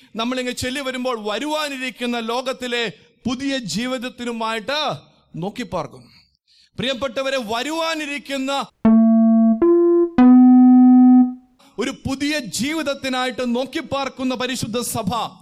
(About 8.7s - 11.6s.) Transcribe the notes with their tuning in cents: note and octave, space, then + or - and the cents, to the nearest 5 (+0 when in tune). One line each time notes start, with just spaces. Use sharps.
A3 +40
F4 -25
B3 +35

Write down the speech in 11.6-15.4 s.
ഒരു പുതിയ ജീവിതത്തിനായിട്ട് നോക്കിപ്പാർക്കുന്ന പരിശുദ്ധ സഭ